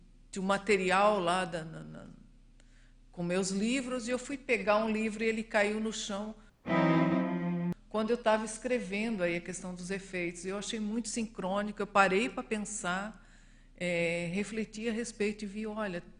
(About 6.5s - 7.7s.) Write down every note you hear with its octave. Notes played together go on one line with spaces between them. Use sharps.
E3 F#3 C4 D#4 E4
F3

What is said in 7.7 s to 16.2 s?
quando eu estava escrevendo aí a questão dos efeitos. Eu achei muito sincrônico, eu parei para pensar, é, refleti a respeito e vi, olha,